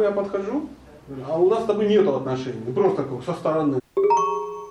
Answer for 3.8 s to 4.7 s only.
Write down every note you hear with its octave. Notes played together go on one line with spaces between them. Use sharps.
G4
G#4
A#5
C#6